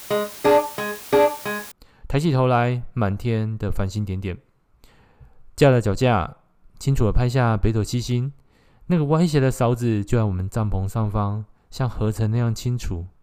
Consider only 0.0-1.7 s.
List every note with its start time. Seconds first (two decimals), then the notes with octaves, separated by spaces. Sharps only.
0.10 G#3
0.44 D4 G#4
0.78 G#3
1.13 D4 G#4
1.45 G#3